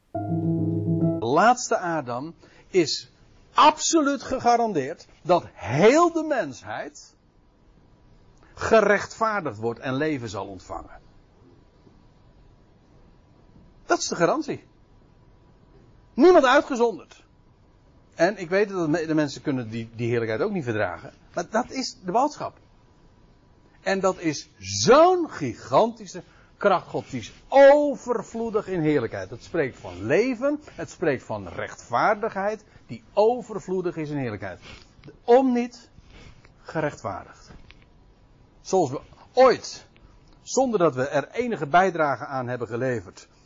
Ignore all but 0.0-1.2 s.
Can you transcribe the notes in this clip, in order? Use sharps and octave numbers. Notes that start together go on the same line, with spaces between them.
G#2 F5
E3
E3
G#2
G#2
E3
E3 E5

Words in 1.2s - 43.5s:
laatste Adam is absoluut gegarandeerd dat heel de mensheid gerechtvaardigd wordt en leven zal ontvangen. Dat is de garantie. Niemand uitgezonderd. En ik weet dat de mensen kunnen die, die heerlijkheid ook niet verdragen. Maar dat is de boodschap. En dat is zo'n gigantische kracht God. Die is overvloedig in heerlijkheid. Het spreekt van leven. Het spreekt van rechtvaardigheid. Die overvloedig is in heerlijkheid. Om niet gerechtvaardigd. Zoals we ooit, zonder dat we er enige bijdrage aan hebben geleverd,